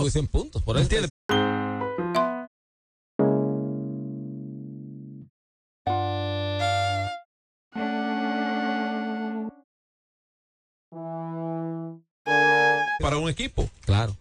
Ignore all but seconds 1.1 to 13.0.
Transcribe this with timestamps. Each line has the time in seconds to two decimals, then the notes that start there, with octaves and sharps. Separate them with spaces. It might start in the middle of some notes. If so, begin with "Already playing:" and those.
1.29 G#2 C4 G#4 G7
1.81 B4
1.98 F3
2.15 B3 E5 C6
3.19 C#3 G#3 A#3 C#4 E4
5.87 G2 D4 F4 F#5
6.60 F5
7.75 A3 C#4 D4 F#5
10.94 E3
12.27 D3 A#4 G#5